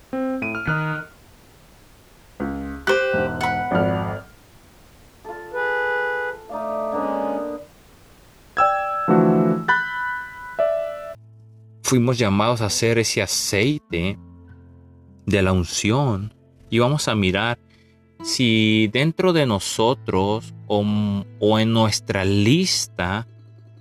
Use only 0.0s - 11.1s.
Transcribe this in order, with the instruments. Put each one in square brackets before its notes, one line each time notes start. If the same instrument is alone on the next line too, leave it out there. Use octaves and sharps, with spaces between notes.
[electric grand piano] C4
A2 D7 D#7
F6
[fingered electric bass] D#3 [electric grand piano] D#5 F6 F#6
[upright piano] C#2
[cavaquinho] G4 C5 [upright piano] F#6
[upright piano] E1 G#2
[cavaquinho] F#5 B5
[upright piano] G#1 F2 F6
[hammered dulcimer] F4 A4
[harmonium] G#4 B4
[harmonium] A3 [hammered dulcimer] D#4 D5 F5
[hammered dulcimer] D3 A#3 B3 [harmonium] G#3 C#4
[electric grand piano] D5 G5 E6 G#6
D3 E3 F3 A3 F#4
B5 F#6 G6 A6
D5 E5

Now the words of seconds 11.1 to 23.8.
Fuimos llamados a hacer ese aceite de la unción. Y vamos a mirar si dentro de nosotros o, en nuestra lista